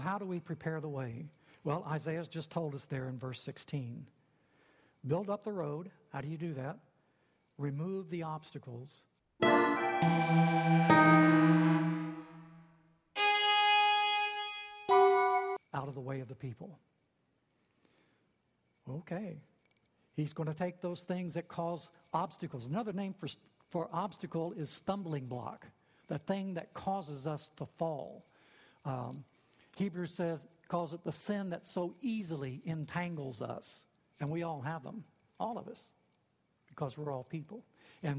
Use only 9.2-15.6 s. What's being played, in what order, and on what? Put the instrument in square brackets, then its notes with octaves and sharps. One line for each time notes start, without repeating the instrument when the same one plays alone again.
[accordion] A#3 D4 F4 [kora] E5
[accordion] G5
[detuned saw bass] E3
[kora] D#4
[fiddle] G#4
[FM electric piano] G4 B5 D6 [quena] F#5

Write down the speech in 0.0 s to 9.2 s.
how do we prepare the way? Well, Isaiah's just told us there in verse 16. Build up the road. How do you do that? Remove the obstacles